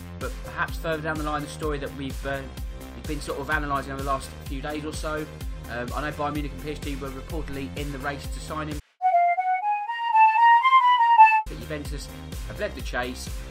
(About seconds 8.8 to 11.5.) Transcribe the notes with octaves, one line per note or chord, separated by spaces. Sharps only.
F#5
F5
F#5
G#5
A#5
A5
A#5
C6
B5
A#5
A5